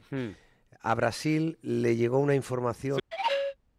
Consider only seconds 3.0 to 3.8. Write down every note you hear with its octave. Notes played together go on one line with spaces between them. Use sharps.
E5
G5
A#5
C#5